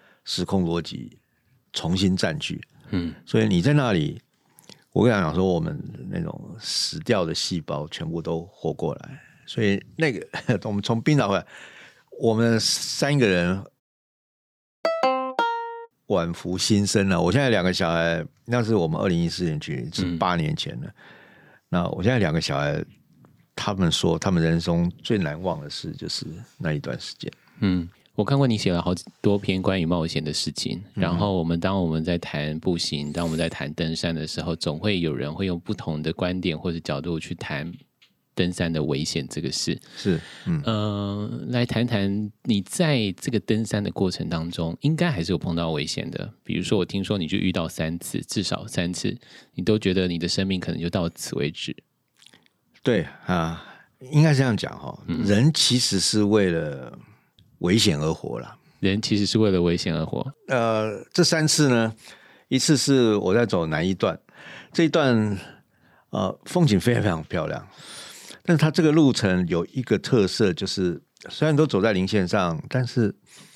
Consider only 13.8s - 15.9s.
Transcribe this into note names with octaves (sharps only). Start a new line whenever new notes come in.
E5
C4
A#4